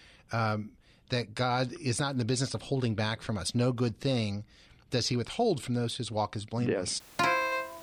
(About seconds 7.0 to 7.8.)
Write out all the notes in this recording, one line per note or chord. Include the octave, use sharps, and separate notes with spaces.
E4 F4 C5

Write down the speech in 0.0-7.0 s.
um, that god is not in the business of holding back from us no good thing does he withhold from those whose walk is blameless?